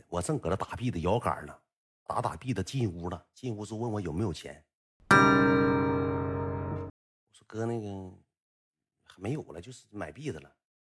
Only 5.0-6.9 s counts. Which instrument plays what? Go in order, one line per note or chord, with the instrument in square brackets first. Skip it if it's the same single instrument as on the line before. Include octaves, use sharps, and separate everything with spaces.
[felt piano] F#1 B1 F#2 [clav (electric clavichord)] G3 [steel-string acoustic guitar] A#4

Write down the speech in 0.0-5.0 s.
我正搁那打币的摇杆呢，打打币的进屋了。进屋之后问我有没有钱，